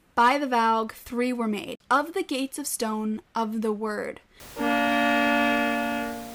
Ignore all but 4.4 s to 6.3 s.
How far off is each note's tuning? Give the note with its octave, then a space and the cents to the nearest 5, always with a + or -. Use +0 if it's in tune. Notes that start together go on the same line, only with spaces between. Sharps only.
A#3 +0 D4 -25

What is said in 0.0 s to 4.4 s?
By the Valg, three were made. Of the gates of stone, of the Wyrd.